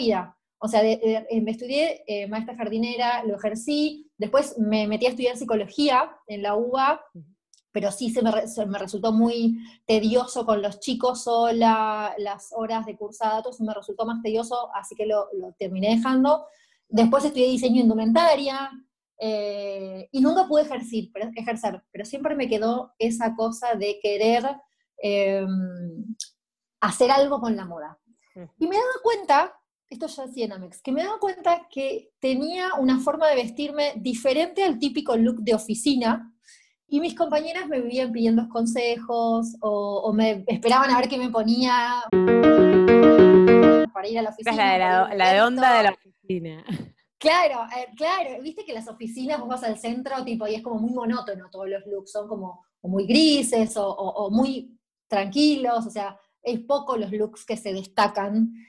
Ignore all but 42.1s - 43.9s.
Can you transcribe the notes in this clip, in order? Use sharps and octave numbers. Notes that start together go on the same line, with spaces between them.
F#3
A#3
D#4
F#3
F#3
A#3
D#4
F#3
F#3
A#3
D#4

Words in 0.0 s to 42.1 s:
vida. O sea, me estudié eh, maestra jardinera, lo ejercí, después me metí a estudiar psicología en la UBA, pero sí se me, me, resultó muy tedioso con los chicos sola, las horas de cursada, todo eso me resultó más tedioso, así que lo, lo terminé dejando. Después estudié diseño indumentaria, eh, y nunca pude ejercer pero, ejercer, pero siempre me quedó esa cosa de querer eh, hacer algo con la moda. Y me dado cuenta, esto ya decía en Amex, que me dado cuenta que tenía una forma de vestirme diferente al típico look de oficina, y mis compañeras me vivían pidiendo consejos o, me esperaban a ver qué me ponía